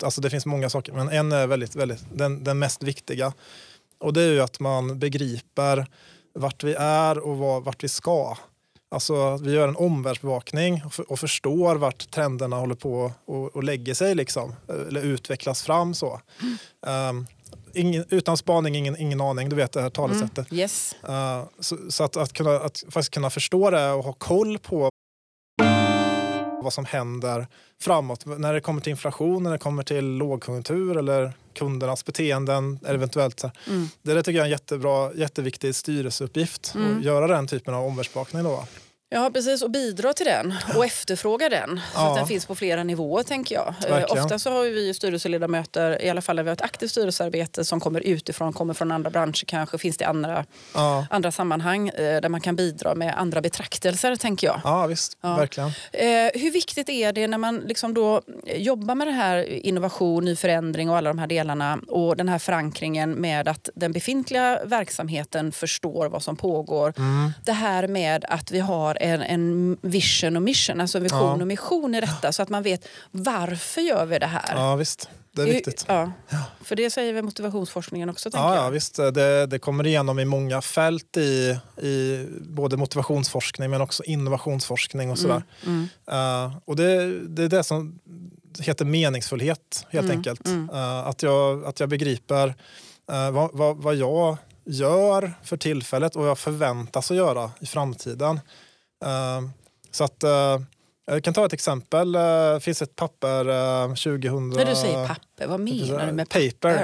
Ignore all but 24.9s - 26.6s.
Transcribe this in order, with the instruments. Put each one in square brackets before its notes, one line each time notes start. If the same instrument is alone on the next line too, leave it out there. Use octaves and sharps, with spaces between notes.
[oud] G#2 C3 F4 [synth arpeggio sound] A3 [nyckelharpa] D4 G5 [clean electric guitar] D#4 F5